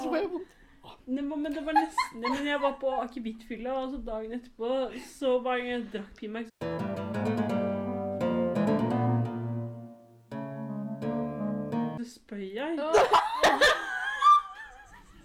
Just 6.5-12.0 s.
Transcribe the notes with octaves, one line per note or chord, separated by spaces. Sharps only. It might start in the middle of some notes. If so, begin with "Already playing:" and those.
E2 E3
G2 G3 A3
G2 G3
G#2 G#3 A#3
A2 A3
G#2 G#3
G2 G3
B3
F2 F3 A#3
E2 E3 G#3
D2 D3 A3
A#2 A#3
A#2 B3
A#3
A#2
C#3 A3
G#3
A3
D2 D3 A#3
G#3
D#3 A#3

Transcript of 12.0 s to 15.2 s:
så spøy jeg.